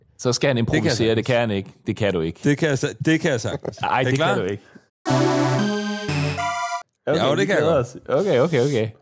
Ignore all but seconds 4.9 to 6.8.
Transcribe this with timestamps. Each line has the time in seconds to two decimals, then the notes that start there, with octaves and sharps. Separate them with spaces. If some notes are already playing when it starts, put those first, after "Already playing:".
5.06 C3 D4 E4 F#4
5.58 G#3 G6
6.08 F#2 D3 D#7 E7
6.38 F5 B5 D6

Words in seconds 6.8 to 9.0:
Jo, det vi kan jeg godt. Okay, okay, okay.